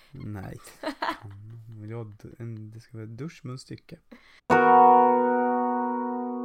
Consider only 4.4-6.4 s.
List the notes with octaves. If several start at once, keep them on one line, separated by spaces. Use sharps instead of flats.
B3 F#4 A#4